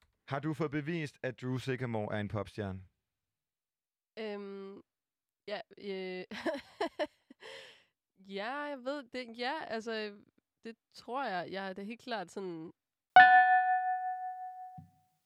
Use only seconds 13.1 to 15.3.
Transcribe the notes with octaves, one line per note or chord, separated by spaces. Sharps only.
F#5 A6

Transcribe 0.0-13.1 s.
Har du fået bevist, at Drew Sigamore er en popstjerne? Øhm, ja, øh, ja, jeg ved det. Ja, altså, det tror jeg. Jeg er da helt klart sådan...